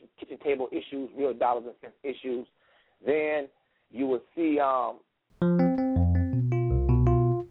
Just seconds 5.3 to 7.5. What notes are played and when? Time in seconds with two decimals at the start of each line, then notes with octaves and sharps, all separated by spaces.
5.42 F3
5.59 C4
5.78 C4
5.96 F2
6.15 C4
6.33 B2
6.52 F4
6.71 C2
6.89 B2
7.07 F4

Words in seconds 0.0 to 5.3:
kitchen table issues, real dollars and cents issues, then you would see um,